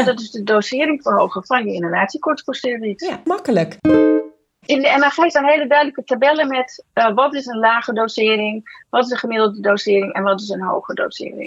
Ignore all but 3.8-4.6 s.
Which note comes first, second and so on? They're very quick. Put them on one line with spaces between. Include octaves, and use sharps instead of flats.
D#4 C5 A4